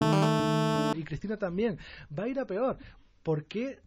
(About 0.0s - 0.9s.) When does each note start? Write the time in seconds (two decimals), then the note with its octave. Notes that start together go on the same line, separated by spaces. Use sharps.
0.01 D#3 A3
0.12 G3
0.22 A3
0.39 D#3
0.75 D4